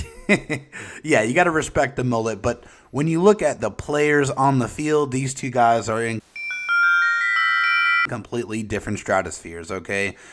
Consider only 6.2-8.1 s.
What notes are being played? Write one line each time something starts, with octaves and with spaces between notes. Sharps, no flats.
D7
F#6
F6
G6
A#6
B6
E6
D7
B6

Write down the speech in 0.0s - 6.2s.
yeah, you got to respect the mullet. But when you look at the players on the field, these two guys are in